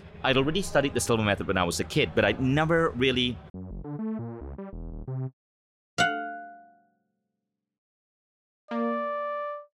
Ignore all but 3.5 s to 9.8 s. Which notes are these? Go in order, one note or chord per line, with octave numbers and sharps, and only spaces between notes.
F#2
F#1
D3
A3
A#2
C#2
G3
E1
D#1
C3
F5 F#5
A#3 D5